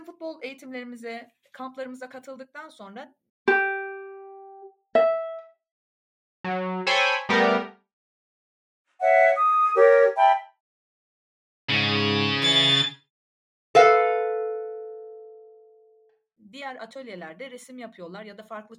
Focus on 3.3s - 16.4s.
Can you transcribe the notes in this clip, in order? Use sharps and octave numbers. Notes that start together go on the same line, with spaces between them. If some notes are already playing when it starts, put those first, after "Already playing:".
G4
E5
F#3
A4 C5 C#5 G5 G#5 B5
G3 A3 B3 G4 A#4
C#5 E5 F#5
D#6
G4 A#4 C#5
E5 G5 A5 B5
G#2 C#3
E3 A6
A4 B4 F5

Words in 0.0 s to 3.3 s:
futbol eğitimlerimize, kamplarımıza katıldıktan sonra